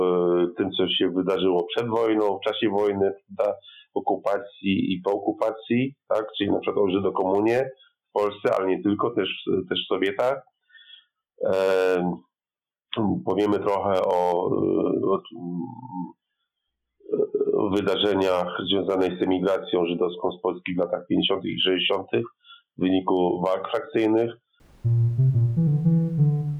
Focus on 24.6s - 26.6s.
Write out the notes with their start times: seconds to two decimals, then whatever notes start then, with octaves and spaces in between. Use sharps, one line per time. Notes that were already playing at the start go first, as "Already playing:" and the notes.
24.84 A#2
25.18 C3
25.34 A#2
25.56 E3
25.67 D3
25.84 E3
26.18 D3